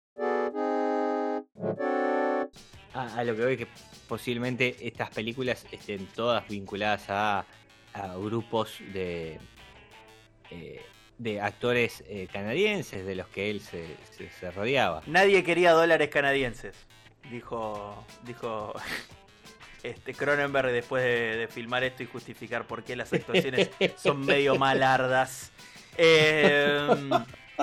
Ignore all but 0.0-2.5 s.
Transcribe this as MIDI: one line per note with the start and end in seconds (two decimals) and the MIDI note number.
0.19 0.47 59
0.19 0.47 66
0.19 0.47 68
0.19 0.47 69
0.19 0.47 74
0.53 1.37 60
0.53 1.37 63
0.53 1.37 68
1.58 1.71 45
1.58 1.71 50
1.58 1.71 53
1.58 1.71 54
1.58 1.71 56
1.58 1.71 57
1.78 2.42 60
1.78 2.42 62
1.78 2.42 66
1.78 2.42 69
1.78 2.42 73
1.78 2.42 74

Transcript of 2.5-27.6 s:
a, a lo que veo es que posiblemente estas películas estén todas vinculadas a, a grupos de eh, de actores eh, canadienses de los que él se, se- se rodeaba. Nadie quería dólares canadienses, dijo, dijo este Cronenberg después de, de filmar esto y justificar por qué las actuaciones son medio malardas. Eh,